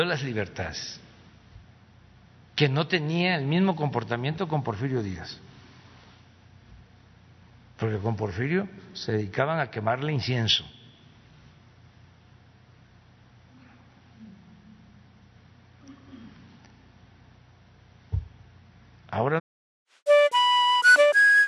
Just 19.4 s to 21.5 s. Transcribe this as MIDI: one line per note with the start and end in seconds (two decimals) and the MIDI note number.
20.08 20.27 74
20.33 20.81 83
20.83 20.95 90
20.98 21.11 74
21.14 21.42 92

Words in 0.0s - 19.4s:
las libertades, que no tenía el mismo comportamiento con Porfirio Díaz. Porque con Porfirio se dedicaban a quemarle incienso. Ahora